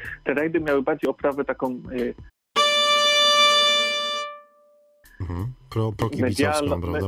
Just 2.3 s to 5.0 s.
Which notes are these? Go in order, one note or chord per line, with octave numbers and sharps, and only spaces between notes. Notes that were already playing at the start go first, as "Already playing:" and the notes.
D5 D6